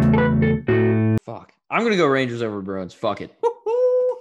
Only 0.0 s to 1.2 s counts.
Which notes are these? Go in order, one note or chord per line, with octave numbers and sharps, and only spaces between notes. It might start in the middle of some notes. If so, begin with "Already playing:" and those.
Already playing: E2 C#3 F#3 A3
A4
B4
A4
A2 A3 F#4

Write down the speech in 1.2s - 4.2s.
fuck. I'm gonna go Rangers over Bruins. Fuck it. Woo-hoo!